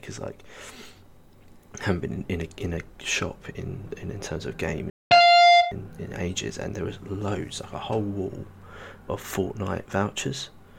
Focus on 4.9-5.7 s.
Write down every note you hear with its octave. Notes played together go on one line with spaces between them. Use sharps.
F5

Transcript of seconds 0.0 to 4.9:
because like. I haven't been in, in a in a shop in, in, in terms of game